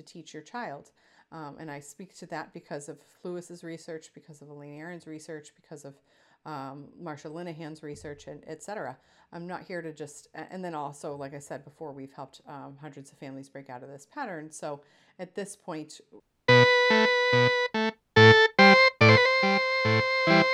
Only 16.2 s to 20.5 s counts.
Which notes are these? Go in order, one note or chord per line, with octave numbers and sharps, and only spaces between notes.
B2 B4
A3
B2
A3
A2 A4
G3 C5
A2 D5
C5
B4
C5
G3
A2
E3 G3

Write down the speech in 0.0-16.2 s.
teach your child. Um, and I speak to that because of Lewis's research, because of Elaine Aron's research, because of um, Marsha Linehan's research, and etc. I'm not here to just, and then also, like I said before, we've helped um, hundreds of families break out of this pattern. So at this point,